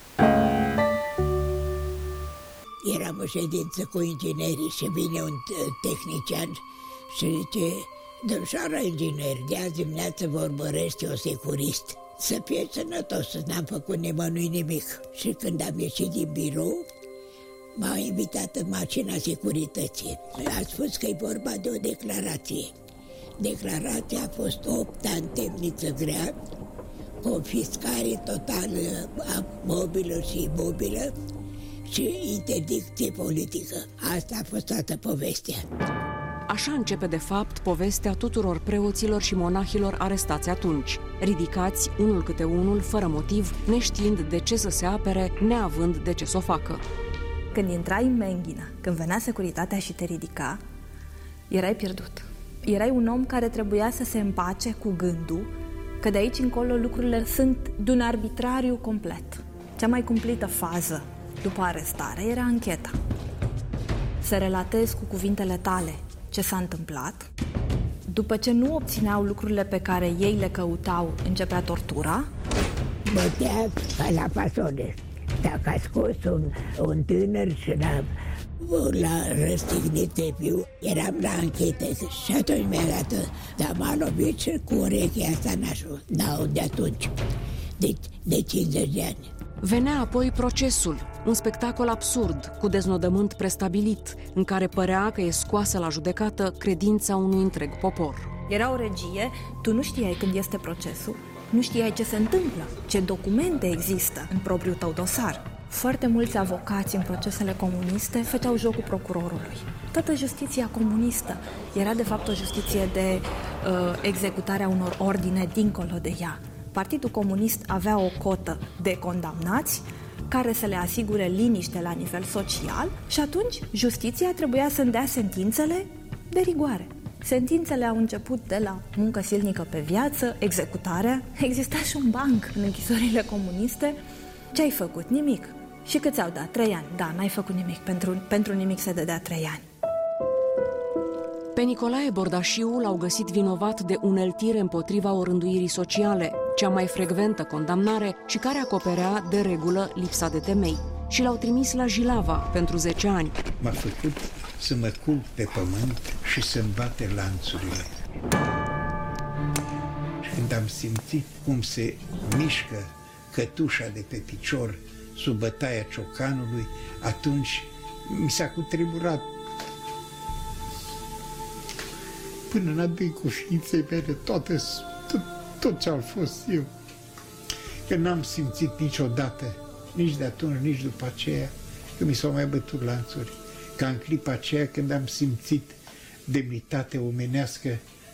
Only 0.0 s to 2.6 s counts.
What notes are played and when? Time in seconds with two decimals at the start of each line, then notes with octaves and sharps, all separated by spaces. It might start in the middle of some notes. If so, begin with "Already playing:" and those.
0.19 C#2 G2 A3 D#5 F#5 G5
0.78 D5 A5 B6
1.18 D2 F#4